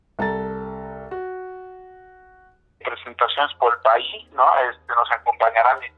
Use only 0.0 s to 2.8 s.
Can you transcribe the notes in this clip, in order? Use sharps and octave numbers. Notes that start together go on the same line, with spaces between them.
C2 A4 A#5 A6
F#4